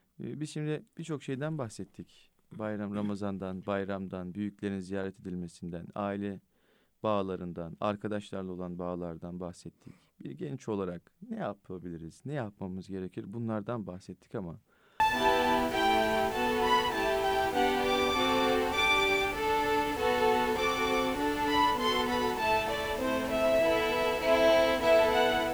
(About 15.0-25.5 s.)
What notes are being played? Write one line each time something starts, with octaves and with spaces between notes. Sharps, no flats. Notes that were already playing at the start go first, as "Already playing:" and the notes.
Already playing: A5
B3 E4 G4
A3 E4 G4 G5
B3 F#4 A4 A5
B5
A3 E4 G4 A5
G5
B3 D4 G4 F#5
D6
C4 F#4 A4
D4 G4 D6
D4 A4
B3 F#4 A4
C4 F#4 A4 D6
D4 A4
B5
B3 F#4 A4 C6
B5
A3 E4 A4 A5
D5
A3 C4 E4 C5
E5
B3 E4 A4
C4 E4 A4
B3 E4 A4 E5
F#5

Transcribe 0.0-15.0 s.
E, Biz şimdi birçok şeyden bahsettik. Bayram, Ramazan'dan, bayramdan, büyüklerin ziyaret edilmesinden, aile bağlarından, arkadaşlarla olan bağlardan bahsettik. Bir genç olarak ne yapabiliriz, ne yapmamız gerekir bunlardan bahsettik ama